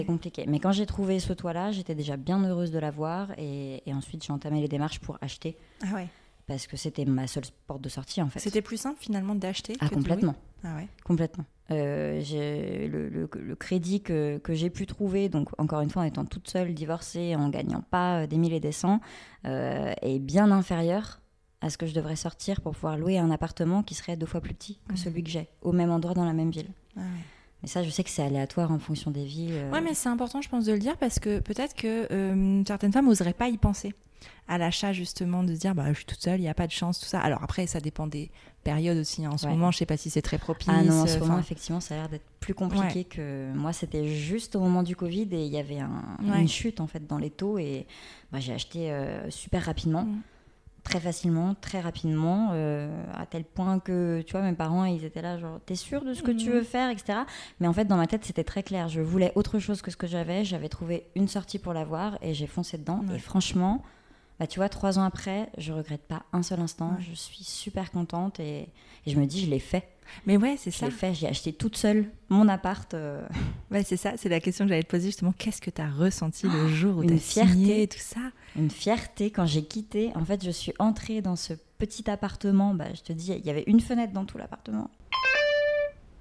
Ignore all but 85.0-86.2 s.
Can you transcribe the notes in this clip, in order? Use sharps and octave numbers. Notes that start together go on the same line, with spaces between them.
C6
C5
D5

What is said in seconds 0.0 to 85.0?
Ouais. compliqué. Mais quand j'ai trouvé ce toit-là, j'étais déjà bien heureuse de l'avoir. Et, et ensuite, j'ai entamé les démarches pour acheter Ah ouais. Parce que c'était ma seule porte de sortie en fait. C'était plus simple finalement d'acheter Ah, que de louer complètement. Ah ouais. Complètement. Euh, le, le- le crédit que, que j'ai pu trouver, donc encore une fois en étant toute seule, divorcée, en gagnant pas euh, des mille et des cents, euh, est bien inférieur à ce que je devrais sortir pour pouvoir louer un appartement qui serait deux fois plus petit que Mhm. celui que j'ai, au même endroit dans la même ville. Ah ouais. Mais ça, je sais que c'est aléatoire en fonction des villes. euh, Ouais, mais c'est important, je pense, de le dire parce que peut-être que euh, certaines femmes n'oseraient pas y penser à l'achat, justement, de se dire, bah, je suis toute seule, il n'y a pas de chance, tout ça. Alors après, ça dépend des périodes aussi. hein. En ce Ouais. moment, je sais pas si c'est très propice. Ah non, en ce euh, moment, effectivement, ça a l'air d'être plus compliqué que moi. C'était juste au moment du Covid et il y avait un- Ouais. une chute en fait dans les taux et bah, j'ai acheté euh, super rapidement, Mm. très facilement, très rapidement, euh, à tel point que tu vois, mes parents ils étaient là genre t'es sûr de ce que tu Mhm. veux faire, etc. Mais en fait, dans ma tête, c'était très clair. Je voulais autre chose que ce que j'avais. J'avais trouvé une sortie pour l'avoir et j'ai foncé dedans. Ouais. Et franchement. Bah, tu vois, trois ans après, je regrette pas un seul instant. Ouais. Je suis super contente et, et je me dis, je l'ai fait. Mais ouais, c'est Je ça. l'ai fait, j'ai acheté toute seule mon appart. euh, Ouais, c'est ça. C'est la question que j'allais te poser justement. Qu'est-ce que tu as ressenti le jour où tu as fierté. signé tout ça? Une fierté quand j'ai quitté. En fait, je suis entrée dans ce petit appartement, bah, je te dis, il y avait une fenêtre dans tout l'appartement.